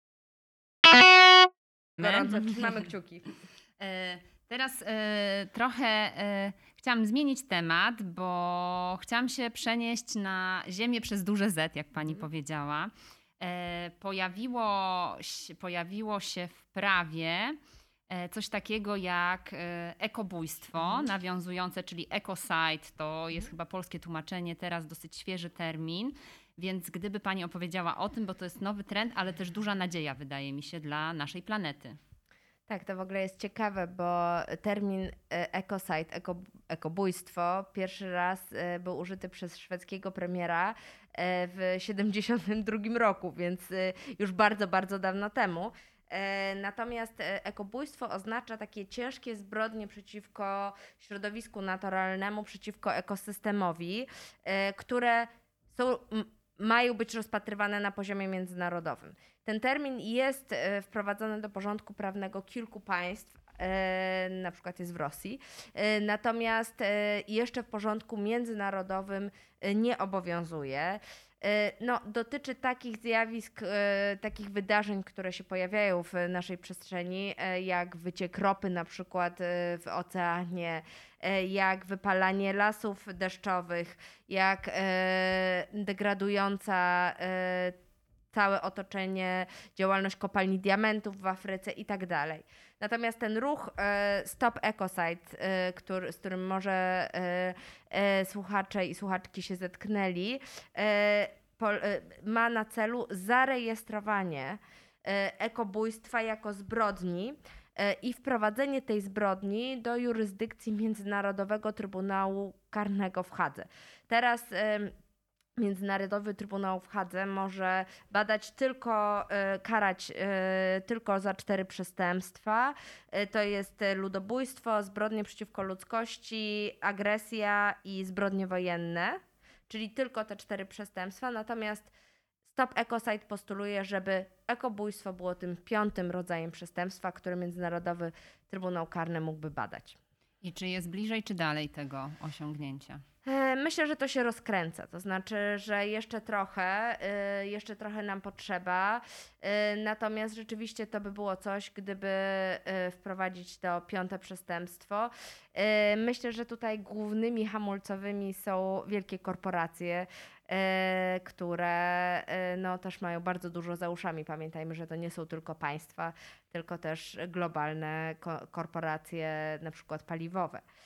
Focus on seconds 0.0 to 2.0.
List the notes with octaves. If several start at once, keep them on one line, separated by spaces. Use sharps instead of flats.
E4
B3
F#4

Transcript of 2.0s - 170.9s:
Bardzo gorąco, trzymamy kciuki. Teraz y, trochę y, chciałam zmienić temat, bo chciałam się przenieść na Ziemię przez duże Z, jak pani mhm. powiedziała. Y, pojawiło, się, pojawiło się w prawie coś takiego jak ekobójstwo mhm. nawiązujące, czyli ecosite, to jest mhm. chyba polskie tłumaczenie, teraz dosyć świeży termin. Więc gdyby Pani opowiedziała o tym, bo to jest nowy trend, ale też duża nadzieja, wydaje mi się, dla naszej planety. Tak, to w ogóle jest ciekawe, bo termin e, ecocide, eko, ekobójstwo, pierwszy raz e, był użyty przez szwedzkiego premiera e, w 1972 roku, więc już bardzo, bardzo dawno temu. Natomiast ekobójstwo oznacza takie ciężkie zbrodnie przeciwko środowisku naturalnemu, przeciwko ekosystemowi, które są mają być rozpatrywane na poziomie międzynarodowym. Ten termin jest e, wprowadzony do porządku prawnego kilku państw, e, na przykład jest w Rosji, e, natomiast jeszcze w porządku międzynarodowym nie obowiązuje. No, dotyczy takich zjawisk, takich wydarzeń, które się pojawiają w naszej przestrzeni, jak wyciek ropy na przykład w oceanie, jak wypalanie lasów deszczowych, jak degradująca całe otoczenie, działalność kopalni diamentów w Afryce i tak dalej. Natomiast ten ruch e, Stop Ecosite, e, który, z którym może e, słuchacze i słuchaczki się zetknęli, ma na celu zarejestrowanie ekobójstwa jako zbrodni i wprowadzenie tej zbrodni do jurysdykcji Międzynarodowego Trybunału Karnego w Hadze. Teraz Międzynarodowy Trybunał w Hadze może badać tylko, e, karać e, tylko za cztery przestępstwa. E, to jest ludobójstwo, zbrodnie przeciwko ludzkości, agresja i zbrodnie wojenne, czyli tylko te cztery przestępstwa. Natomiast Stop Ecocide postuluje, żeby ekobójstwo było tym piątym rodzajem przestępstwa, które Międzynarodowy Trybunał Karny mógłby badać. I czy jest bliżej czy dalej tego osiągnięcia? E, myślę, że to się rozkręca, to znaczy, że jeszcze trochę, e, jeszcze trochę nam potrzeba. E, natomiast rzeczywiście to by było coś, gdyby wprowadzić to piąte przestępstwo. Myślę, że tutaj głównymi hamulcowymi są wielkie korporacje, które no, też mają bardzo dużo za uszami. Pamiętajmy, że to nie są tylko państwa, tylko też globalne korporacje, na przykład paliwowe.